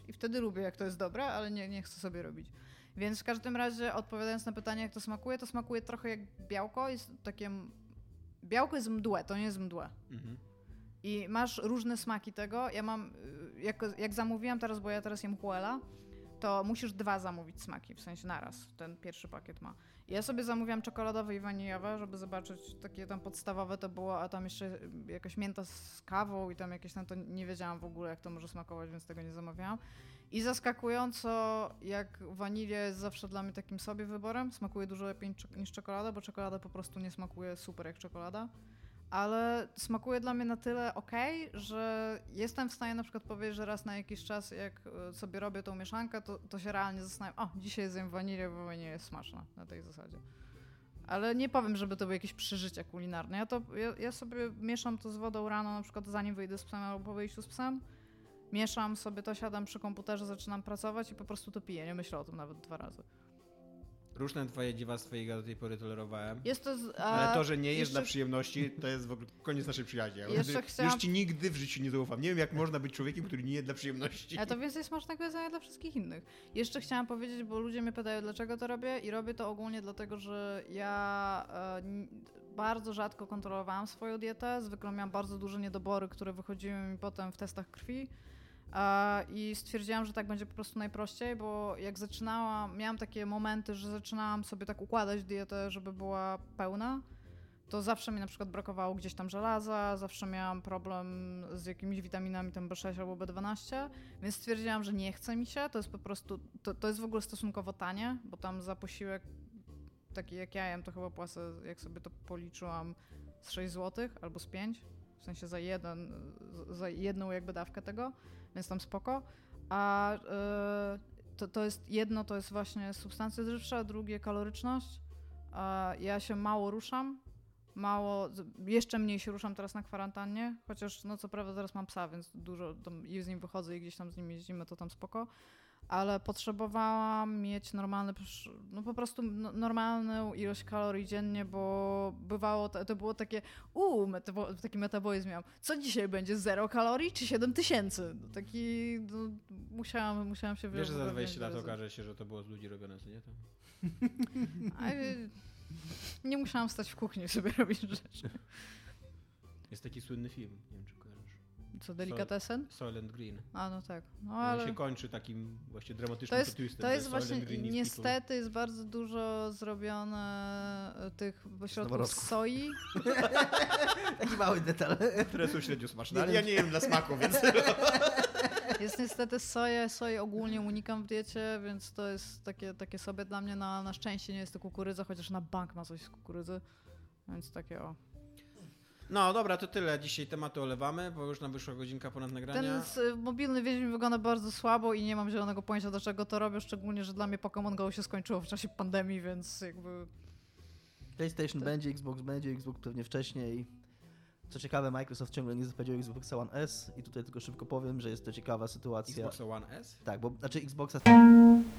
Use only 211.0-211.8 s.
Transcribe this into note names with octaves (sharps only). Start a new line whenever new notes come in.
A#3